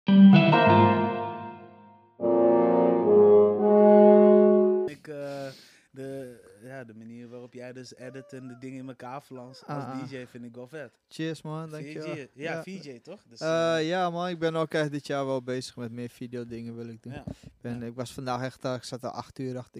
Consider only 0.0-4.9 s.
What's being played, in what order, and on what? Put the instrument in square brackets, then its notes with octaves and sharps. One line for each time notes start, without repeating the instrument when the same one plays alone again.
[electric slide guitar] G3
[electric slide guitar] D#3 E3 E5 [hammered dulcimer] F#5
[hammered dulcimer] A#3 A#4 C5 [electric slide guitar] E5
[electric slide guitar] G#2 F4
[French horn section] F2 A#2 F3 F#3 D5
G#2 G#3 G#4
G#3 F#4